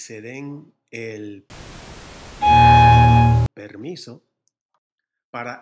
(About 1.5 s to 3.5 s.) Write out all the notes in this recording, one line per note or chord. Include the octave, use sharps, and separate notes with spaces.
D#2 A#2 G#5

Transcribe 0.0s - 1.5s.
se den el